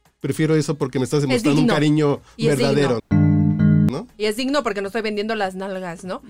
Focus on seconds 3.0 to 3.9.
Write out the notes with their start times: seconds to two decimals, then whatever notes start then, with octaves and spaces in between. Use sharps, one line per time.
3.11 G2 D#3 G#3 D4
3.59 G2 D#3 G#3 D4